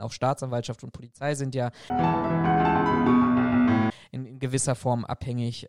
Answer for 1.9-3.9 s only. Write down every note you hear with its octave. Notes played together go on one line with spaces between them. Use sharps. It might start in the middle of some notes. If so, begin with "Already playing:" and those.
Already playing: E1 F#5
E3 A5
E3
E5
E3
C#2 F#5
C#2
A5
C#2
B5
B2
B2 C#6
B1
B1
B1
A2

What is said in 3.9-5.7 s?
in, in gewisser Form abhängig.